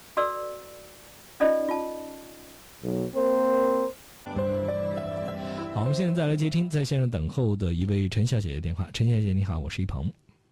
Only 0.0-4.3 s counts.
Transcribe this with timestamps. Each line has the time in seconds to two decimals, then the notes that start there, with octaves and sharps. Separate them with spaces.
0.17 F#4 A4 B4 D5 E6
1.40 C#4 D#4 F4 A4 D5 D#5
1.69 F4 A5
2.84 B1
3.15 A#3 C4 A#4 C5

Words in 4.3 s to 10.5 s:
好，我们现在再来接听在线上等候的一位陈小姐的电话。陈小姐你好，我是一鹏。